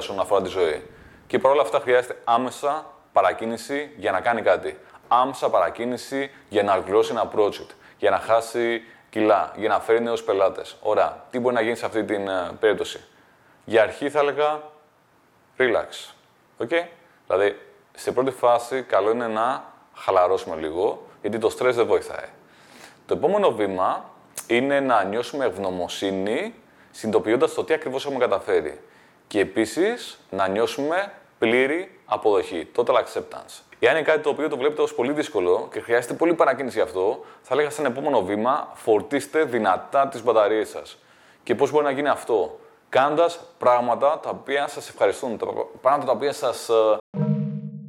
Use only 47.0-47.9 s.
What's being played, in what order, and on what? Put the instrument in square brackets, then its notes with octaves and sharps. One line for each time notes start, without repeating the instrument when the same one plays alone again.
[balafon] G3
D#3
D3
G#3